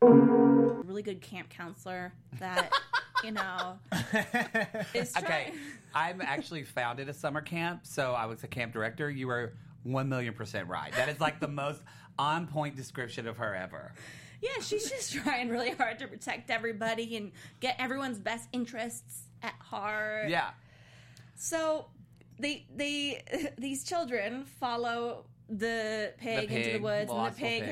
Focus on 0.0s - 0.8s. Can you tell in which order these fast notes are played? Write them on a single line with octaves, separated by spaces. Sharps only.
B3 A#3 C#3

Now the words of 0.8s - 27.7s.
really good camp counselor that you know is trying. Okay, I'm actually founded a summer camp, so I was a camp director. You were one million percent right. That is like the most on point description of her ever. Yeah, she's just trying really hard to protect everybody and get everyone's best interests at heart. Yeah. So they they these children follow the pig, The into the woods, and the pig, pig.